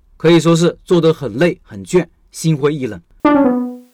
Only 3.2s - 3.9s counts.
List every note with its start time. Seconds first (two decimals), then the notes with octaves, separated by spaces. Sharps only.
3.25 D4
3.35 C#4
3.44 B3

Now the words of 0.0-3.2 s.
可以说是做得很累很倦，心灰意冷。